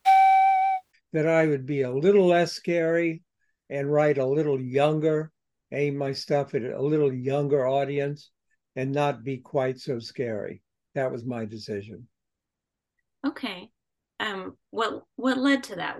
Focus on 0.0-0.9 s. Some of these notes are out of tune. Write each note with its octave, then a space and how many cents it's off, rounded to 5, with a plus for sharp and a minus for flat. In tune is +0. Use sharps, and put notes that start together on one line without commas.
G5 -30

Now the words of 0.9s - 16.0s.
that I would be a little less scary and write a little younger, aim my stuff at a little younger audience, and not be quite so scary. That was my decision. Okay. Um, what what led to that?